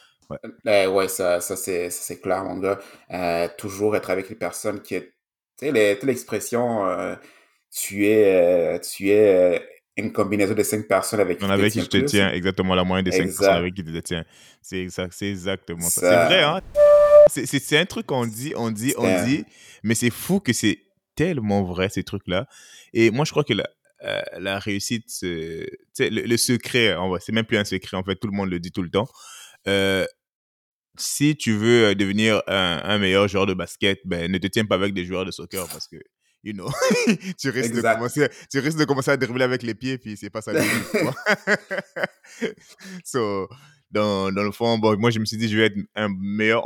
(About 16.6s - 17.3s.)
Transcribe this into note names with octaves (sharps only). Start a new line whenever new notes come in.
D5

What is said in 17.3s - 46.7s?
C'est un truc qu'on dit, on dit, on dit, mais c'est fou que c'est tellement vrai, ces trucs-là. Et moi, je crois que la, euh, la réussite, le, le secret, en vrai, c'est même plus un secret, en fait, tout le monde le dit tout le temps. Euh, si tu veux devenir un, un meilleur joueur de basket, ben, ne te tiens pas avec des joueurs de soccer parce que, you know, tu risques de commencer, tu risques de commencer à dribbler avec les pieds, puis c'est pas ça so, dans, dans le fond, bon, moi, je me suis dit, je vais être un meilleur